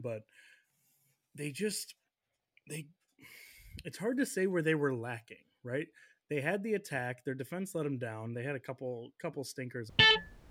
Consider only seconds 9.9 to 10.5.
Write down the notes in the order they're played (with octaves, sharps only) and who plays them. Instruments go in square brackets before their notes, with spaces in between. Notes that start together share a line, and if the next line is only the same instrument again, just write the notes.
[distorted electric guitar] A4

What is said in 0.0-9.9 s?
But they just, they it's hard to say where they were lacking, right? They had the attack, their defense let them down. They had a couple couple stinkers